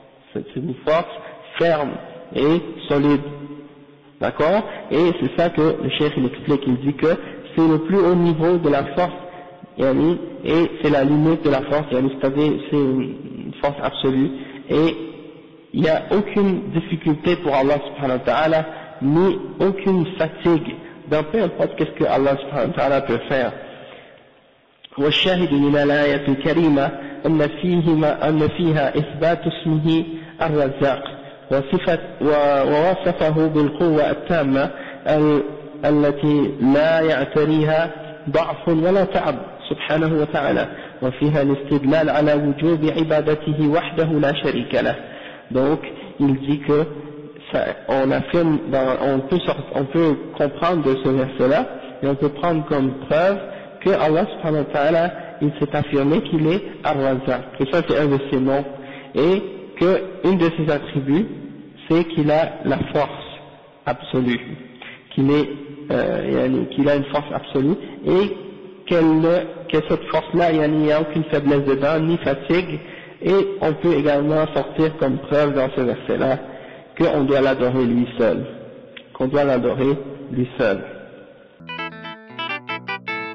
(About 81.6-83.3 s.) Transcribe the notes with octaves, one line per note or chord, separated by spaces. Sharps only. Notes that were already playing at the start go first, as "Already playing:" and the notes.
Already playing: E2
B4
E4 A4
A3
E4 A4
B2
E4
D4 G4
B1 E4 A4
G4 B4
A2 E4 A4